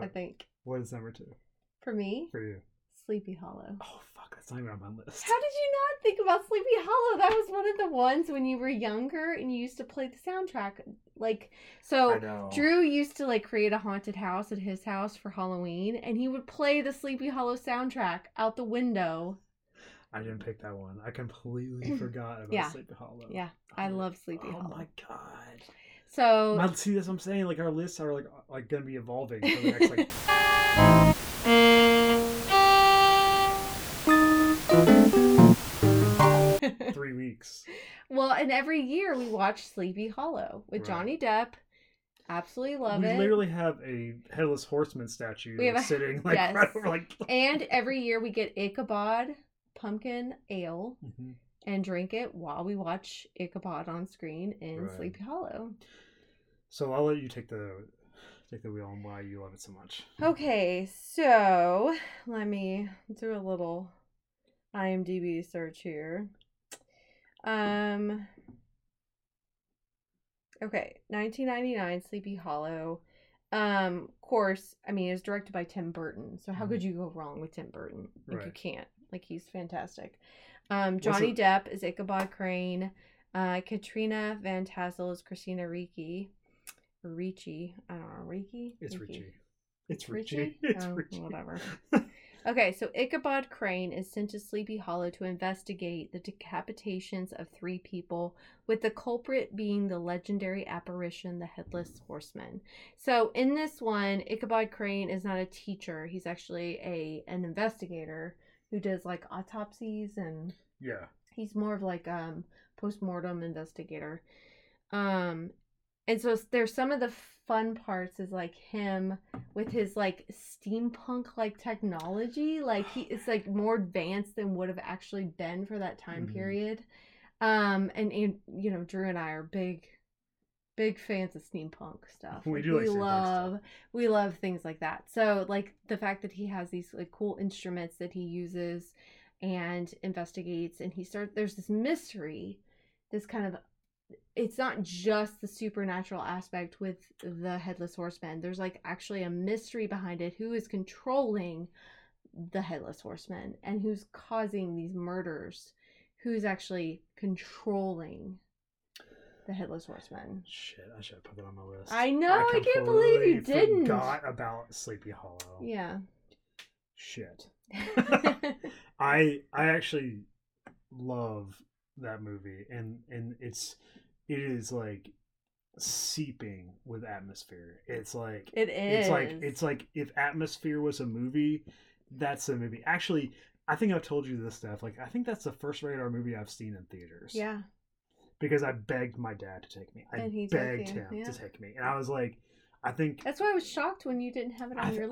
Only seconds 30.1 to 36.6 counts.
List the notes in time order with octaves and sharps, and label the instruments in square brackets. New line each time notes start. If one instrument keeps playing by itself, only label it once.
[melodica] G4 D5 [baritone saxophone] G#4
[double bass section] A1 [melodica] C4 E4 [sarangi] D#4
[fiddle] A#3
G4
[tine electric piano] D#4 D#6 A6
E3 F4 D#5
G#3 A3 C4 D4 A4
B3 G4
A#2 D#3 F3 F#3 A3 A#3
[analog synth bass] A2 [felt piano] D#3 G3
[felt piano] G#3
[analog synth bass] D3 [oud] D4 G4 [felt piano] A#5 C6 C#6
[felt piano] G5